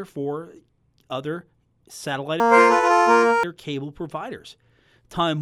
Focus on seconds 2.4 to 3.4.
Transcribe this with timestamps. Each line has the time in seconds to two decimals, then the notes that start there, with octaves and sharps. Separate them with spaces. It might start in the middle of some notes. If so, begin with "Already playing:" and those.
Already playing: A#3
2.51 A#4 C5
2.56 F4
2.70 A4 B4
2.82 F4
2.89 A4
3.08 A#3 A#4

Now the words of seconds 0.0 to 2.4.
for other satellite